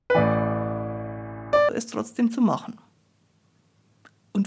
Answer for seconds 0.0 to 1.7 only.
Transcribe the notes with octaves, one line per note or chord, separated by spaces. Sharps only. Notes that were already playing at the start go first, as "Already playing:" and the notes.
B4
A1 A2 E3 D5
D5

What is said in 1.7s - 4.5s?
es trotzdem zu machen. Und